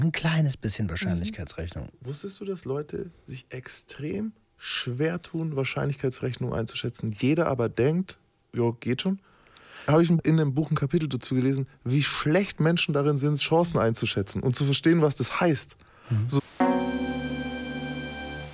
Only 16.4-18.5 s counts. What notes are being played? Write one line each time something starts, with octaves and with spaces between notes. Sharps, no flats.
D2 F#3 B3 C4 G5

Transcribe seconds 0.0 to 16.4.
Ein kleines bisschen Wahrscheinlichkeitsrechnung. Wusstest du, dass Leute sich extrem schwer tun, Wahrscheinlichkeitsrechnung einzuschätzen? Jeder aber denkt, jo, geht schon. Habe ich in einem Buch ein Kapitel dazu gelesen, wie schlecht Menschen darin sind, Chancen einzuschätzen und zu verstehen, was das heißt. So